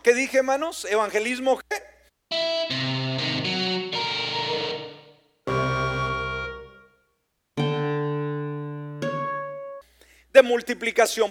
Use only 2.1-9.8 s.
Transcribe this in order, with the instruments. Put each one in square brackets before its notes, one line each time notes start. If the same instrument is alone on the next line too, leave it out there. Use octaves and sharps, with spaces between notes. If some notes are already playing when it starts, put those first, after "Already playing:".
[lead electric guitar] E4
C3
C3 D#3
F#3
D3 A#4
[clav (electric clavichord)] C2 G3 [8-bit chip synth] C3 [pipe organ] A#4 [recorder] C#6
[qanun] D3 G5
C#5